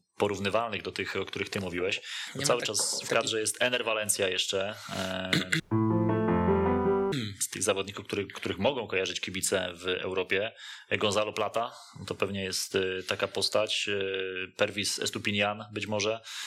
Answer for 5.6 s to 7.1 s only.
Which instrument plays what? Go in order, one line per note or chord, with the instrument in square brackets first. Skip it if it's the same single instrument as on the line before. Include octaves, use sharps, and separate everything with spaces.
[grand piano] A2
F3
A3
F2
G3
B3
G3